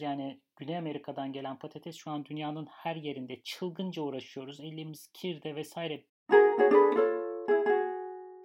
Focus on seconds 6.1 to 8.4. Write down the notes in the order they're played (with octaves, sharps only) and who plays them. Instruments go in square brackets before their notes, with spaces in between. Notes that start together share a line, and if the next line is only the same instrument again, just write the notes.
[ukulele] D#4 F#4 G#4 A#4
D#4 F#4 G#4 C#5
D4 G#4 A4 B4
F4 A4 C#5
E4 G#4
F#4 G#4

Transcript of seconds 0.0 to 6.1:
Yani Güney Amerika'dan gelen patates şu an dünyanın her yerinde çılgınca uğraşıyoruz. Elimiz kirde vesaire.